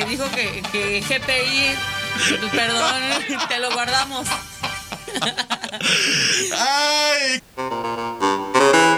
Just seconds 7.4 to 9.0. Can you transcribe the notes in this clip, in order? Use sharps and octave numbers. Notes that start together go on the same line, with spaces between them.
C3
A#2
A#2
A#2
G2
C3
C#3
E3